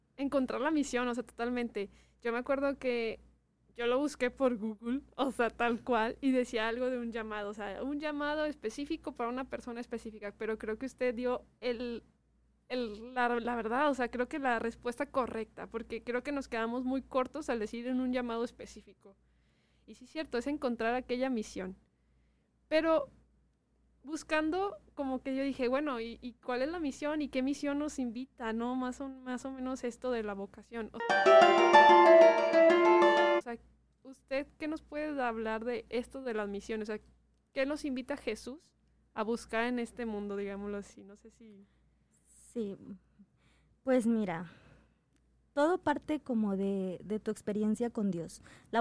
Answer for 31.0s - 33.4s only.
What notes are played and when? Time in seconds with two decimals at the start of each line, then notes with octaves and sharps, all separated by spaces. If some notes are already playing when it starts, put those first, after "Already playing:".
Already playing: A#4
31.09 D5 G5
31.26 G4 E5
31.41 F4 F5
31.58 A#4
31.73 D5 A5
31.89 F4
32.06 E4
32.21 A#4
32.38 D5
32.53 E4
32.70 F4
32.85 A4
33.02 D5
33.17 F4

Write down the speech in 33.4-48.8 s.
sea, ¿usted qué nos puede hablar de esto de las misiones? O sea, ¿qué nos invita Jesús a buscar en este mundo, digámoslo así? No sé si... Sí, pues mira, todo parte como de, de, tu experiencia con Dios. La